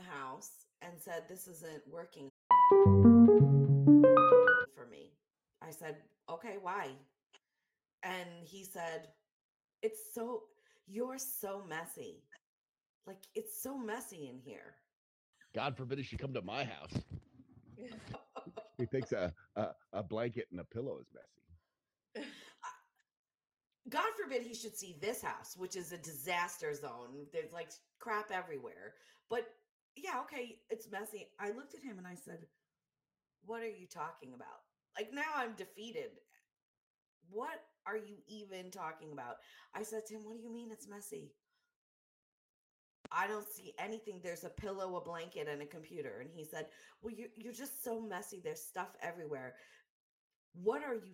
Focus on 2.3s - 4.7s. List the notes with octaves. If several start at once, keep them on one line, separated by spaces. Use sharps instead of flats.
B5
G4
G2
A#3
G#4
C#3
C#3
D4
C5
D#6
B4
F#6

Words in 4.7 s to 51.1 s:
for me. I said, Okay, why? And he said, It's so, you're so messy. Like, it's so messy in here. God forbid he should come to my house. He thinks a, a a blanket and a pillow is messy. God forbid he should see this house, which is a disaster zone. There's like crap everywhere. But yeah, okay, it's messy. I looked at him and I said, What are you talking about? Like now I'm defeated. What are you even talking about? I said to him, What do you mean it's messy? I don't see anything. There's a pillow, a blanket, and a computer. And he said, Well, you're, you're just so messy. There's stuff everywhere. What are you